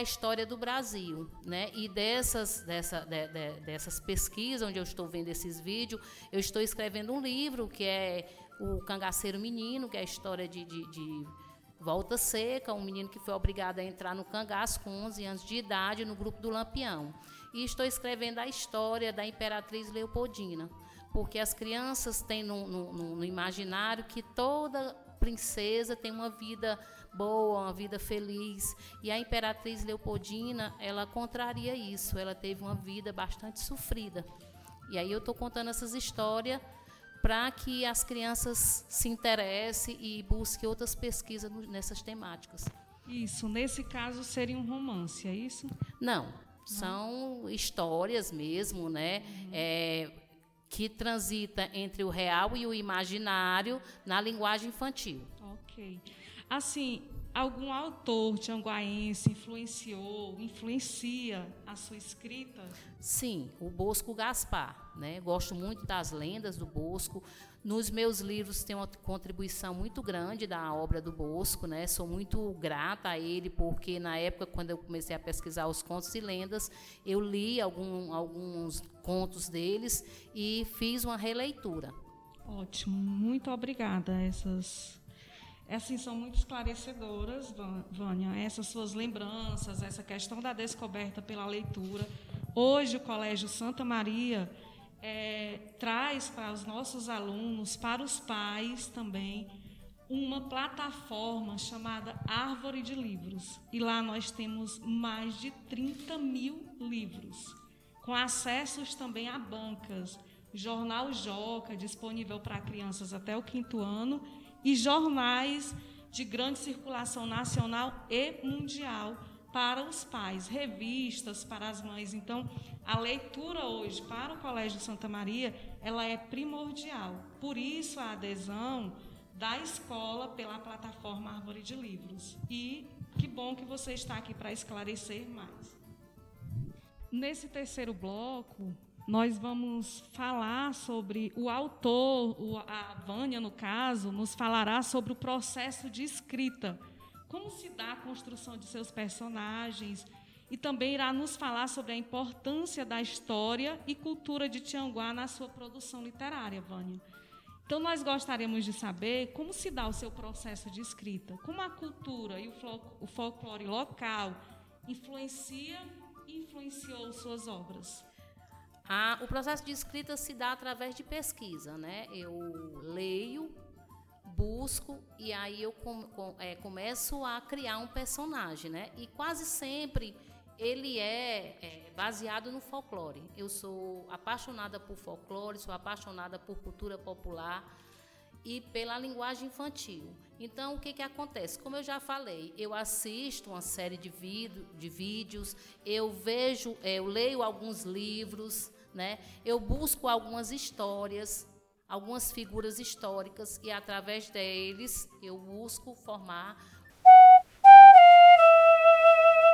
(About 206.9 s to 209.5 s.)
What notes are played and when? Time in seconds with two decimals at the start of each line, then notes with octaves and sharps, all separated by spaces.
207.05 F#5
207.64 G5
207.93 F#5
207.97 F5
208.37 E5